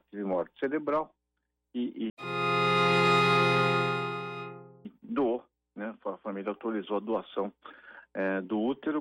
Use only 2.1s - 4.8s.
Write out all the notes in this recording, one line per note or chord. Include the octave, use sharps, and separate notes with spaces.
C3 F3 F4 G#4 D#6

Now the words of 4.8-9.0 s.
e doou, né, a família autorizou a doação é, do útero